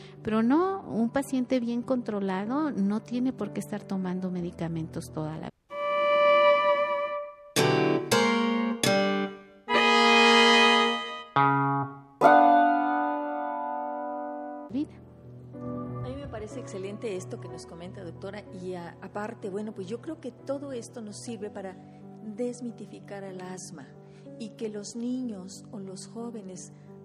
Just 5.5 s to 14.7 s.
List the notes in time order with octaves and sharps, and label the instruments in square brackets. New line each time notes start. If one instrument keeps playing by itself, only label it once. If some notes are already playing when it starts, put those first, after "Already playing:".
[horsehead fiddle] D5 B5
[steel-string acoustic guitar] B2 D3 F#3 E4 G4
G#3 A#3 A#4 C5 C#5
D3 G3
[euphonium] A#3 [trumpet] G#4 [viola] D#5 B5
[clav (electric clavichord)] C#3
[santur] B3 D4 F5 F#5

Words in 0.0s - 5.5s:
Pero no, un paciente bien controlado no tiene por qué estar tomando medicamentos toda la